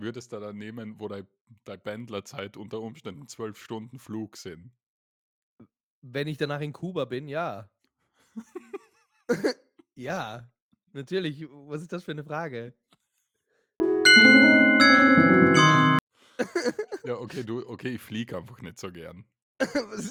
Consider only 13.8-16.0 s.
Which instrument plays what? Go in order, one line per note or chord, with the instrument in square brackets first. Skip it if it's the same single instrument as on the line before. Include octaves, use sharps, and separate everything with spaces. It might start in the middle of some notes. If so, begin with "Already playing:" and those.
Already playing: [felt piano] E4 F#4 G#4
[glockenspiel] F#6 C7 F#7
[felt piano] A3
C4
C#4
D#4
[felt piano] C#4 [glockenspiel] E6 G#6 C#7
[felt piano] C4
C#4
C4
E3
F#3
E3
[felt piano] D#3 [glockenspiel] C6 D#6 G#6 C#7 F#7
[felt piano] C3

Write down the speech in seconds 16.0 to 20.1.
Ja, okay, du okay, ich fliege einfach nicht so gern.